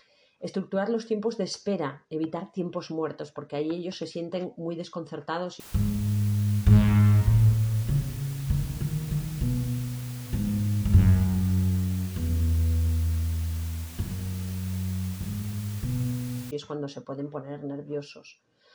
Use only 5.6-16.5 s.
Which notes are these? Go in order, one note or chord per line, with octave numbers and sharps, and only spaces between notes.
G#2
G#2
A2
C#3
D#3
D#3
D#3
B2
G#2
G#2
F#2
E2
F#2
G#2
B2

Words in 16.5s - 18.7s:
y es cuando se pueden poner nerviosos.